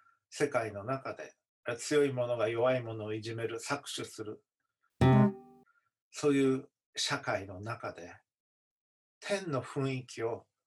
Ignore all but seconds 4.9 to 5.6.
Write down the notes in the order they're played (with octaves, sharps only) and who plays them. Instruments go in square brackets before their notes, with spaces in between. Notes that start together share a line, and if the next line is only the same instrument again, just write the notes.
[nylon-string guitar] C3 [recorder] C4
[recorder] G#3